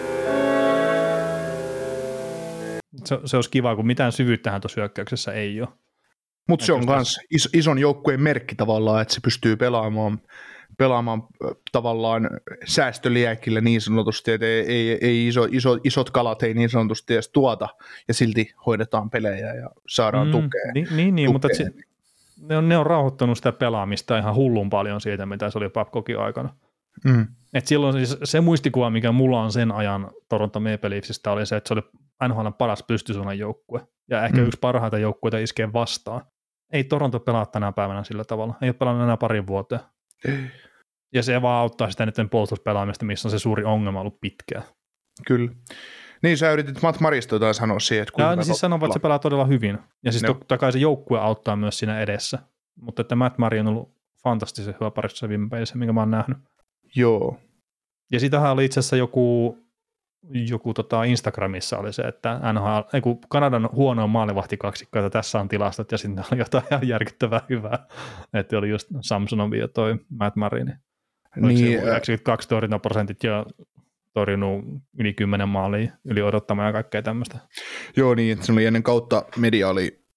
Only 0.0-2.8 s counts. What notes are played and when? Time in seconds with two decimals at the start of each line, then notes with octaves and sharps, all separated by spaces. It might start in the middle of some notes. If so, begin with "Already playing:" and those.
Already playing: E2 C3
0.26 A3 C#4
0.65 E3
1.03 E2
1.42 C3
1.80 A3
2.19 E3
2.58 A2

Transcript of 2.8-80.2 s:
se, se olisi kiva, kun mitään syvyyttähän tuossa hyökkäyksessä ei ole. Mutta se on myös is, ison joukkueen merkki tavallaan, että se pystyy pelaamaan, pelaamaan tavallaan säästöliäkillä niin sanotusti, että ei, ei, ei iso, iso, isot kalat ei niin sanotusti edes tuota, ja silti hoidetaan pelejä ja saadaan mm, tukea. Niin, niin, niin mutta se, ne, on, ne on rauhoittanut sitä pelaamista ihan hullun paljon siitä, mitä se oli Babcockin aikana. Mm. Et silloin siis se muistikuva, mikä mulla on sen ajan Toronto Maple Leafsistä, oli se, että se oli NHL paras pystysuunnan joukkue ja ehkä mm. yksi parhaita joukkueita iskee vastaan. Ei Toronto pelaa tänä päivänä sillä tavalla. Ei ole pelannut enää parin vuoteen. Ja se vaan auttaa sitä niiden puolustuspelaamista, missä on se suuri ongelma ollut pitkään. Kyllä. Niin, sä yritit Matt Marista jotain sanoa siihen, että kuinka... Ja, siis sanoa, että se pelaa todella hyvin. Ja siis no. totta kai se joukkue auttaa myös siinä edessä. Mutta että Matt Mari on ollut fantastisen hyvä parissa viime pelissä, minkä mä oon nähnyt. Joo. Ja sitähän oli itse asiassa joku joku tota Instagramissa oli se, että NHL, ei kun Kanadan huono maalivahtikaksikko, että tässä on tilastot, ja sitten oli jotain ihan järkyttävää hyvää, että oli just Samsonovi ja toi Matt Marini. Niin, 92 torjuntaprosentit ja torjunut yli 10 maalia, yli odottamaan ja kaikkea tämmöistä. Joo niin, että se oli ennen kautta media oli